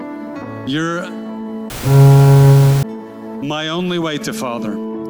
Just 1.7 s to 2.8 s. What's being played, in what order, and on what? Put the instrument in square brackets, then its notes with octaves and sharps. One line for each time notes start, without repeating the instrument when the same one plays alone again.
[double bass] C#3